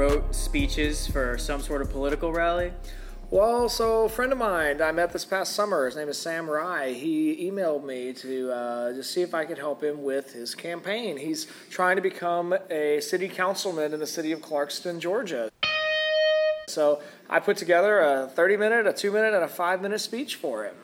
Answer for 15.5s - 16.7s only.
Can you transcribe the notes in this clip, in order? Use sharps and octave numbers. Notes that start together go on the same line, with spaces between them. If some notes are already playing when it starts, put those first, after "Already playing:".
D#5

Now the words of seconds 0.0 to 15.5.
wrote speeches for some sort of political rally. Well, so a friend of mine I met this past summer, his name is Sam Rye. He emailed me to uh, just see if I could help him with his campaign. He's trying to become a city councilman in the city of Clarkston, Georgia.